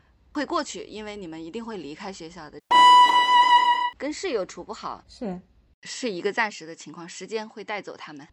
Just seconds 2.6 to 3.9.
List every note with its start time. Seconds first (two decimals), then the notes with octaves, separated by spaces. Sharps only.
2.72 B5
3.12 B5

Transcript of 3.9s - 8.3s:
跟室友处不好是是一个暂时的情况，时间会带走他们。